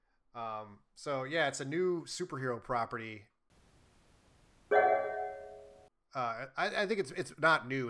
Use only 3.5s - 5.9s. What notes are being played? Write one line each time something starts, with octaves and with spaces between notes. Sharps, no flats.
G#4 C#5 D#5 E5 F#5